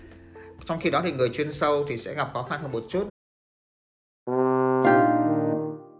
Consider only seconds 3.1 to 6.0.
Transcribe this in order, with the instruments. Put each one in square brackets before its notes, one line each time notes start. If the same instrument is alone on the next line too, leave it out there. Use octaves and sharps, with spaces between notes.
[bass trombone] C3
[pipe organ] A#2 D4 D#4 [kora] F4 G4
[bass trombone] D#3